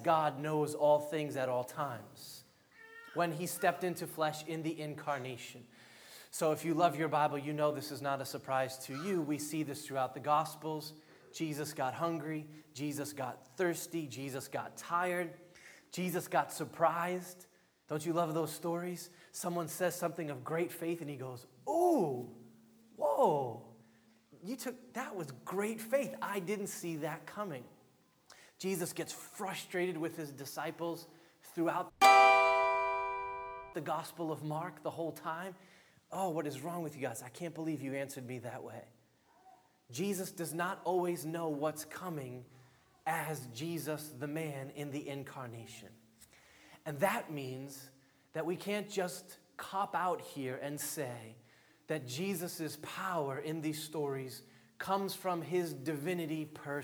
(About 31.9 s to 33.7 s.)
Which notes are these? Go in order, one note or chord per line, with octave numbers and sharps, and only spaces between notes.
G4 B4 E5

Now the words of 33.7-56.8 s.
the Gospel of Mark the whole time. Oh, what is wrong with you guys? I can't believe you answered me that way. Jesus does not always know what's coming as Jesus, the man in the incarnation. And that means that we can't just cop out here and say that Jesus' power in these stories comes from his divinity per